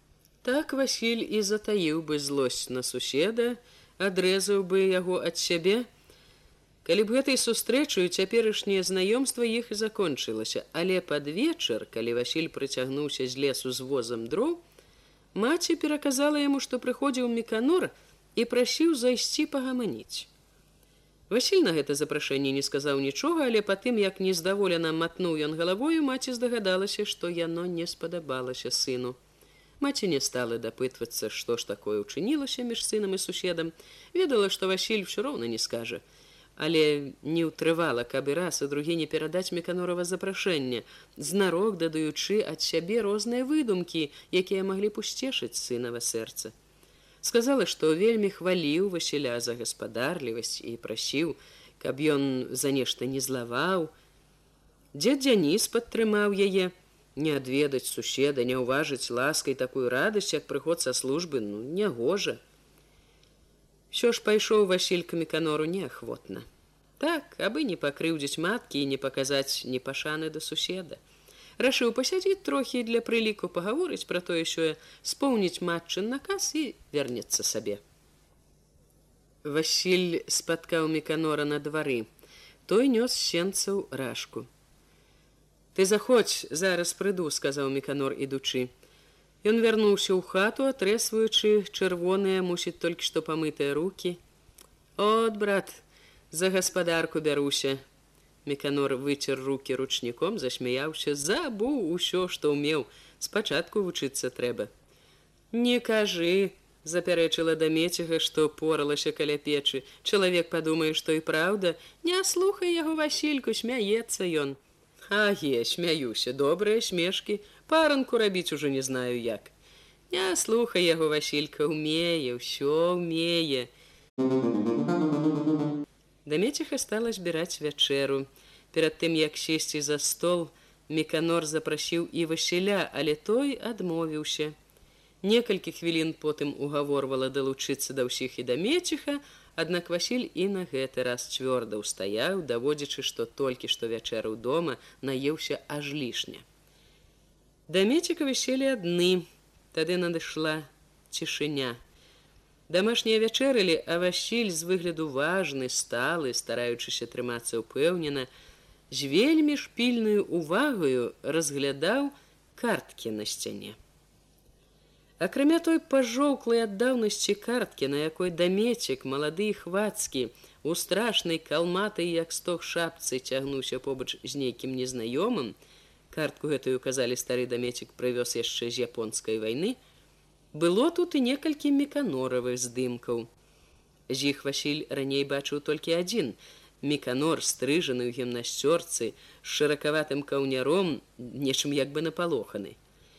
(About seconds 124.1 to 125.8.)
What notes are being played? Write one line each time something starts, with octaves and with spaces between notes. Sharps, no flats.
C3
C3
A#2
G#2
A#2
D3
F3
D#3
D3
D#3
D3
D#3
D3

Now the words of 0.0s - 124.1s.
так Васіль і затаіў бы злосць на суседа адрэзаў бы яго ад сябе калі б гэтай сустрэчаю цяперашняе знаёмства іх і закончылася але пад вечар калі Васіль прыцягнуўся з лесу з возам дроў маці пераказала яму што прыходзіў меканор і прасіў зайсці пагаманіць Васіль на гэта запрашэнне не сказаў нічога, але па тым, як нездаволена матнуў ён галавою, маці здагадалася, што яно не спадабалася сыну. Маці не стала дапытвацца, што ж такое ўчынілася між сынам і суседам, ведала, што Васіль ўсё роўна не скажа. Але не ўтрывала, каб і раз і другі не перадаць меканорова запрашэнне, знарок дадаючы ад сябе розныя выдумкі, якія маглі пусцешыць сынава сэрца. Сказала што вельмі хваліў васіля за гаспадарлівасць і прасіў каб ён за нешта не злаваў. Дзед дзяніс падтрымаў яе. Не адведаць суседа не ўважыць ласкай такую радасць як прыход са службы ну нягожа що ж пайшоў васількамі канору неахвотна Так, абы не пакрыўдзіць маткі і не паказаць непашаны да суседа. Рашыў пасядзіць трохі для прыліку пагаворыць пра тое, що споўніць матчын наказ і вернецца сабе. Васіль спаткаў меканора на двары. Той нёс сенцаў рашку. Ты заходзь, зараз прыду, сказаў меканор ідучы. Ён вярнуўся ў хату, атрэсваючы чырвоныя, мусіць толькі што памытыя руки. От брат, за гаспадарку бяруся. Меканор выцер руки ручніком, засмяяўся, забыў усё, што ўмеў, спачатку вучыцца трэба. Не кажы, запярэчыла да мецега, што поралася каля печы. Чалавек падумае, што і праўда, не слухай яго васільку, смяецца ён. Аге, смяюся, добрыя смешкі, паранку рабіць ужо не знаю як. Не слухай яго васілька, умее, ўсё умее.